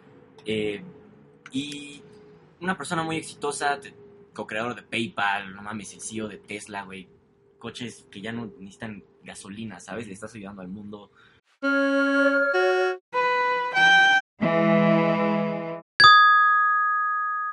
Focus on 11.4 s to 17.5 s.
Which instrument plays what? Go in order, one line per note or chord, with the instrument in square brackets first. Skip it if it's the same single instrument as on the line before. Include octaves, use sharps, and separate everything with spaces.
[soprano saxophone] C#4 [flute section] C#5 F6
[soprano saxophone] F#4
[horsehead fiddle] B4
G5
[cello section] E3 G#3
[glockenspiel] D#6 G#6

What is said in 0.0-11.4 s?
Eh, y una persona muy exitosa, co-creador de PayPal, no mames, el CEO de Tesla, güey. Coches que ya no necesitan gasolina, ¿sabes? Le estás ayudando al mundo.